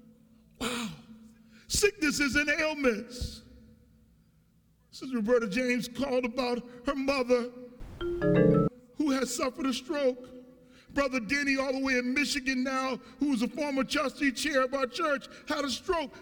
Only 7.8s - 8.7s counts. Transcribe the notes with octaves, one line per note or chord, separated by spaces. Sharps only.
F4
C#3 F3 D#4 G#4 D5
E3 G#3 D4 A4 A#4 C5
C#5 E6